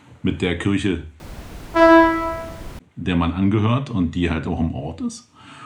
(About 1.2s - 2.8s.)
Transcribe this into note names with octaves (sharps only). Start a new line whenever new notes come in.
E4